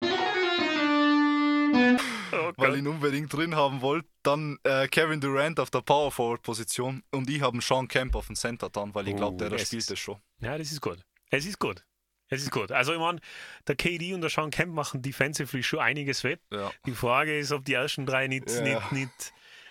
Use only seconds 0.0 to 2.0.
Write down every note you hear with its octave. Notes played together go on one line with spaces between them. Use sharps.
F4
F#4
A#4
G#4
F#4
F4
D#4
D4
B3